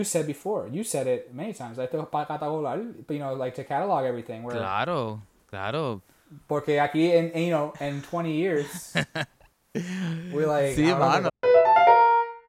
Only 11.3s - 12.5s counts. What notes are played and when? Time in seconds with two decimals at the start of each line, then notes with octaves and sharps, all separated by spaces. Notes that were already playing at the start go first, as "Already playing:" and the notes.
11.43 B4
11.54 E5
11.65 A5
11.76 F5
11.87 A#4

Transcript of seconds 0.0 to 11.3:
said before, you said it many times, like you know, like to catalog everything. Where Claro, claro. porque aquí, in, in, you know, in twenty years, we're like, Sí, ahora, mano.